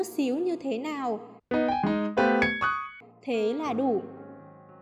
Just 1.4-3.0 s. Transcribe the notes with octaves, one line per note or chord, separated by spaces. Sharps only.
B3 D#4
G5 G#5
G#3 D#4
A3 B3 G4 B4 C5 F5
G#6 C#7
C#6 D#6 F#6